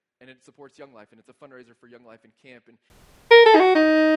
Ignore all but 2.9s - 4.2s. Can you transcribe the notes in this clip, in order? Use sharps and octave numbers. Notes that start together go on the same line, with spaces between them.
A#4
A4
D#4
F#4
D#4